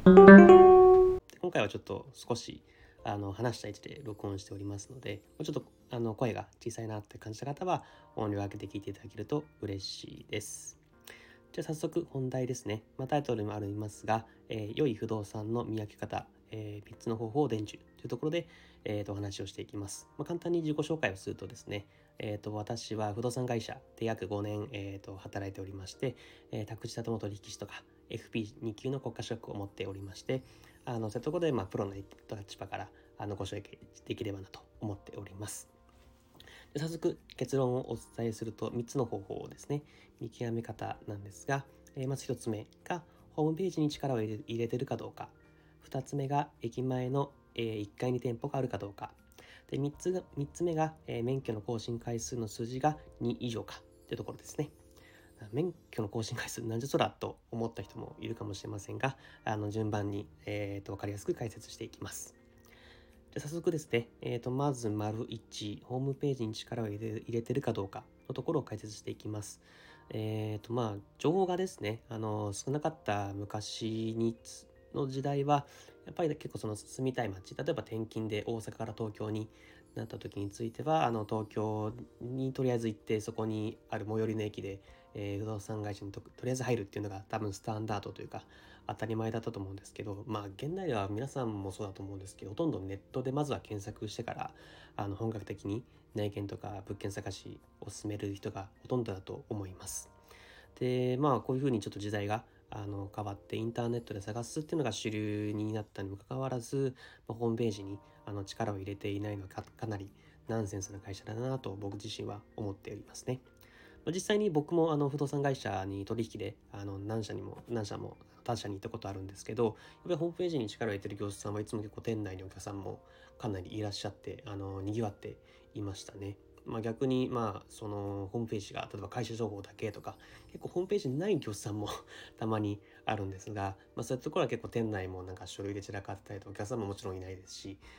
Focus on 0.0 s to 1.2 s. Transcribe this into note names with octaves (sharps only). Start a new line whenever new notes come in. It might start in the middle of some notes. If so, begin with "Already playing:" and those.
F#3
G4
G3
F4
F#4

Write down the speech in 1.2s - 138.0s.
で今回はちょっと少しあの話した位置で録音しておりますので、ちょっとあの声が小さいなって感じた方は音量を上げて聞いていただけると嬉しいです。じゃあ早速本題ですね。まあ、タイトルにもありますが、えー、良い不動産の見分け方、えー、3つの方法を伝授というところで、えー、とお話をしていきます。まあ、簡単に自己紹介をするとですね、えー、と私は不動産会社で約5年、えー、と働いておりまして、えー、宅地建物取引士とか FP2 級の国家資格を持っておりまして、あのそういうところで、まあ、プロの立場からあのご紹介できればなと思っております。で早速結論をお伝えすると3つの方法をですね 見極め方なんですが、えー、まず1つ目がホームページに力を入れてるかどうか 2つ目が駅前の、えー、1階に店舗があるかどうか。で3つが3つ目が、えー、免許の更新回数の数字が2以上かというところですね。免許の更新回数なんじゃそらと思った人もいるかもしれませんが、あの順番に、えーと、分かりやすく解説していきます。じゃ早速ですね、えーと、まず丸1、ホームページに力を入れ入れてるかどうかのところを解説していきます。えっ、ー、とまあ、情報がですね、あの少なかった昔にの時代は、やっぱり結構その住みたい街、例えば転勤で大阪から東京になった時については、あの東京にとりあえず行って、そこにある最寄りの駅で、えー、不動産会社にととりあえず入るっていうのが多分スタンダードというか当たり前だったと思うんですけど、まあ現代では皆さんもそうだと思うんですけど、ほとんどネットでまずは検索してから、あの本格的に内見とか物件探しを進める人がほとんどだと思います。で、まあこういうふうにちょっと時代があの変わってインターネットで探すっていうのが主流になったにもかかわらず、まあ、ホームページにあの力を入れていないのはかなりナンセンスな会社だなと僕自身は思っておりますね。実際に僕もあの不動産会社に取引であの何社にも何社も他社に行ったことあるんですけどやっぱりホームページに力を入れてる業者さんはいつも結構店内にお客さんもかなりいらっしゃってあの賑わっていましたね。まあ、逆にまあそのホームページが例えば会社情報だけとか結構ホームページにない業者さんもたまにあるんですが、まあ、そういうところは結構店内もなんか書類で散らかってたりとお客さんももちろんいないですし